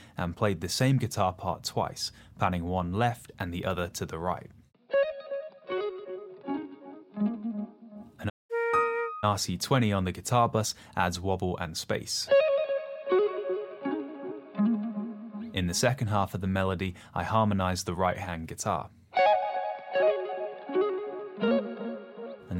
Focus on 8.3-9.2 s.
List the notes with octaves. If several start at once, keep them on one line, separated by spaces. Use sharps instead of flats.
A#4
D#6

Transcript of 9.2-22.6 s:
RC20 on the guitar bus adds wobble and space. In the second half of the melody, I harmonise the right hand guitar. And